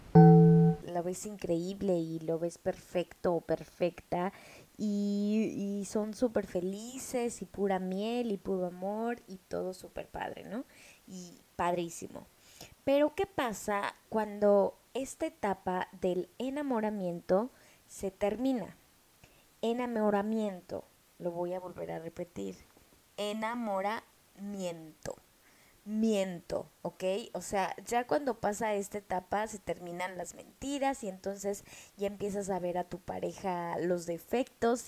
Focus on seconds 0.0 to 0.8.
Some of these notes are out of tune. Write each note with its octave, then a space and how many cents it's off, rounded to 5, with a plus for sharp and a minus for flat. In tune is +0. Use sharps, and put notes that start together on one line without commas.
E3 +0 A4 +0 F#5 +40